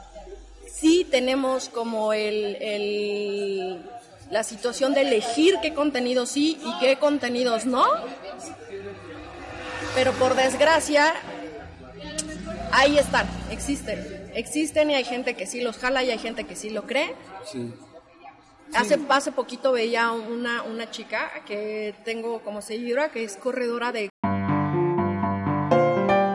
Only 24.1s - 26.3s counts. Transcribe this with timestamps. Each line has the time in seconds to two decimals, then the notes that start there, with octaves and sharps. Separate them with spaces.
24.24 G2
24.48 D3
24.73 F3
24.98 G2
25.23 G2
25.46 D3
25.71 A#2 C5 F5
25.96 G3
26.09 D5 G5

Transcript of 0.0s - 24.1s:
sí tenemos como el, el- la situación de elegir qué contenidos sí y qué contenidos no. Pero por desgracia, ahí están, existen. Existen y hay gente que sí los jala y hay gente que sí lo cree. Sí. Hace, hace poquito veía una, una chica que tengo como seguidora, que es corredora de